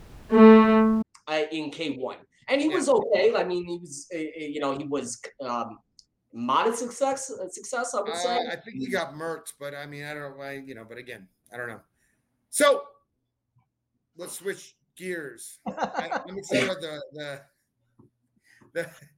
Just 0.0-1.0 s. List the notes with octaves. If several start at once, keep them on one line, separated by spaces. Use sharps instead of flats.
A3